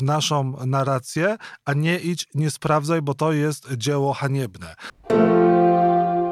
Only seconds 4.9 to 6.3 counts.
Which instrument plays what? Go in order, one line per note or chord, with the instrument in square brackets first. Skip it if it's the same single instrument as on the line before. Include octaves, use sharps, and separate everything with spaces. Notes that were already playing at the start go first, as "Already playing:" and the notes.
[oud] F3 [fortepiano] A3 [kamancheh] F4 G4